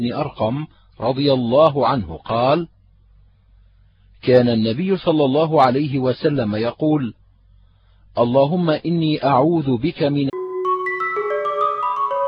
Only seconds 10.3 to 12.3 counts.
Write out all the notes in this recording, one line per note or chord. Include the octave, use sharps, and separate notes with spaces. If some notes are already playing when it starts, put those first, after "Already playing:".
F#4
C#6
B6
E6
G#4
D5
D6
D#6
B5
C#6
C#5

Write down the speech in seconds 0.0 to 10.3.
بن أرقم رضي الله عنه قال كان النبي صلى الله عليه وسلم يقول اللهم إني أعوذ بك من